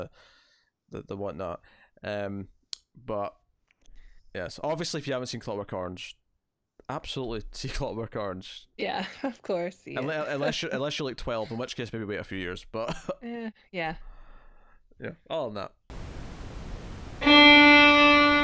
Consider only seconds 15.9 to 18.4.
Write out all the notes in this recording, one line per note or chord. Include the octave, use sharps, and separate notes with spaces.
D4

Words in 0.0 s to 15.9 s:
the the, the whatnot. Um, but yes, obviously, if you haven't seen Clockwork Orange, absolutely see Clockwork Orange. Yeah, of course. Yeah. Unless, unless you're unless you're like twelve, in which case maybe wait a few years. But yeah, yeah, yeah. All in that